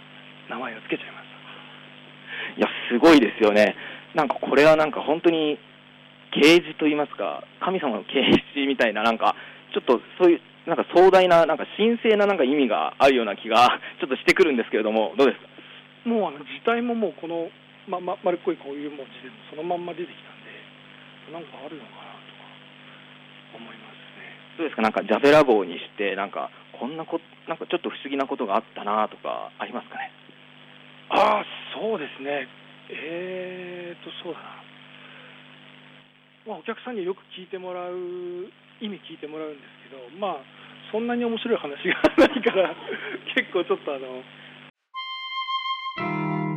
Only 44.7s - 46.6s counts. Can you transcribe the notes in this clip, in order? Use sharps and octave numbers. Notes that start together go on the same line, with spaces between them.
C6
D#3 G3 F4 E5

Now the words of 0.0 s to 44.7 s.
名前をつけちゃいました。いや、すごいですよね。なんかこれはなんか本当に啓示といいますか、神様の啓示みたいな、なんかちょっとそういう、なんか壮大な、なんか神聖ななんか意味があるような気がちょっとしてくるんですけれども、どうですか？もうあの字体ももうこの、まま、丸っこいこういう文字でもそのまんま出てきたんで、なんかあるのかなとか思いますね。どうですか？なんかジャベラボーにして、なんかこんなこ、なんかちょっと不思議なことがあったなとかありますかね？ああ、そうですね。えーと、そうだな。まあ、お客さんによく聞いてもらう、意味聞いてもらうんですけど、まあ、そんなに面白い話がないから、結構ちょっとあの、